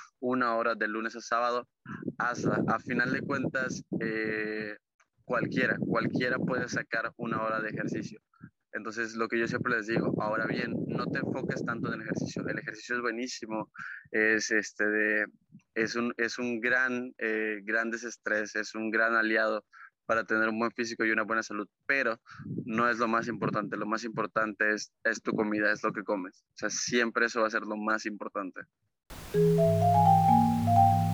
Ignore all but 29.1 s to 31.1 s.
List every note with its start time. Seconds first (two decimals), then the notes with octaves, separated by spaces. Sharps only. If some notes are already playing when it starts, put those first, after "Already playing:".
29.34 E3 G#4
29.58 E5
29.65 G#2
29.82 F5
29.94 E3 G#5
30.06 G5
30.24 G5
30.28 A#3 G#5
30.61 G#2
30.67 F5
30.76 G5
30.92 E3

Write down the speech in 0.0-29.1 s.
una hora de lunes a sábado, hazla. A final de cuentas, eh, cualquiera, cualquiera puede sacar una hora de ejercicio. Entonces, lo que yo siempre les digo, ahora bien, no te enfoques tanto en el ejercicio. El ejercicio es buenísimo, es, este de, es, un, es un gran, eh, gran desestrés, es un gran aliado para tener un buen físico y una buena salud, pero no es lo más importante. Lo más importante es, es tu comida, es lo que comes. O sea, siempre eso va a ser lo más importante.